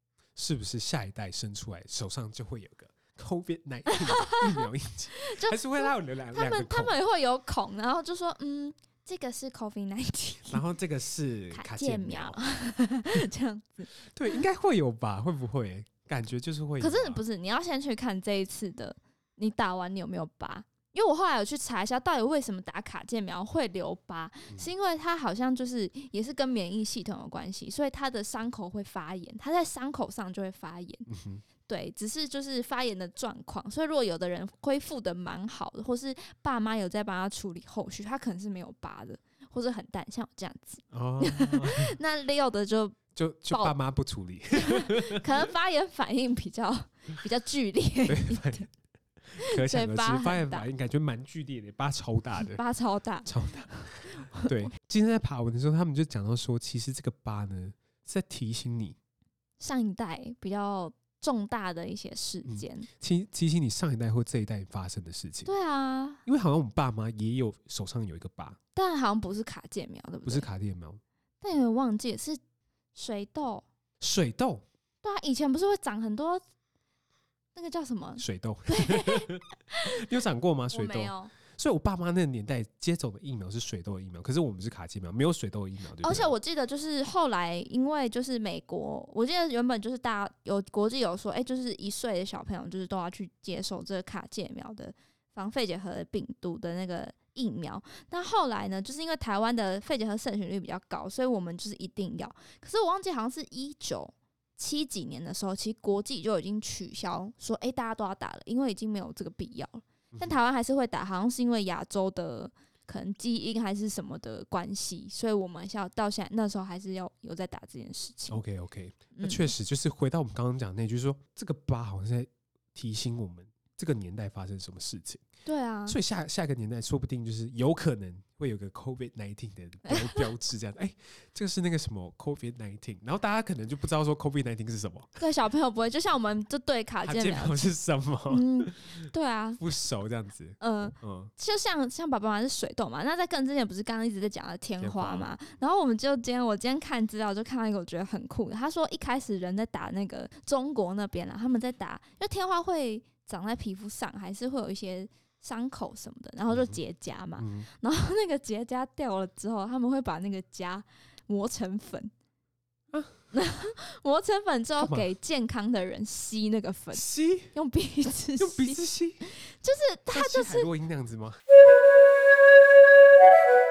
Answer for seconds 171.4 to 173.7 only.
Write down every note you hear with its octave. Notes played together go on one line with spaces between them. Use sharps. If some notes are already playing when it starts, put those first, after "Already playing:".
C#5
B4
C#5
F#5
E5
B4